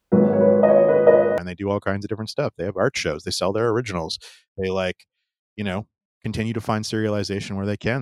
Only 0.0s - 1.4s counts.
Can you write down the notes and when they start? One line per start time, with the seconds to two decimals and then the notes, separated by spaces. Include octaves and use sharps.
0.12 G#1 G#2 F#3 B4
0.33 C#5
0.40 B4
0.63 D#5
0.69 C#5
0.88 B4
1.07 B4 D#5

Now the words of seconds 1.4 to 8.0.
and they do all kinds of different stuff. They have art shows, they sell their originals, they like you know, continue to find serialization where they can.